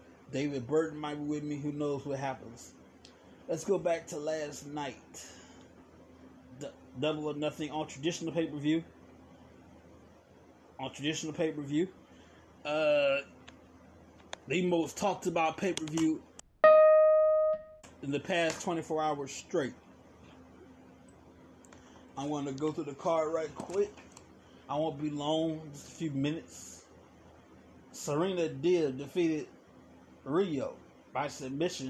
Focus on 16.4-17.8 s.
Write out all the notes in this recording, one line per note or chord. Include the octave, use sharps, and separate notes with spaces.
D#5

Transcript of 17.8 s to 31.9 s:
in the past 24 hours straight. I want to go through the card right quick. I won't be long, just a few minutes. Serena Deeb defeated Riho by submission.